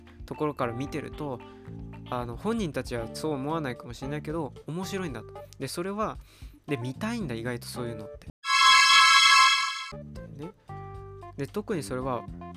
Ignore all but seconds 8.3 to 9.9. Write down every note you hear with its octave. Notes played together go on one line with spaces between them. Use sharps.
C6 C#6 E6 G#6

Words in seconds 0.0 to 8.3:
ところから見てるとあの本人たちはそう思わないかもしれないけど面白いんだと。でそれはで見たいんだ意外とそういうのって。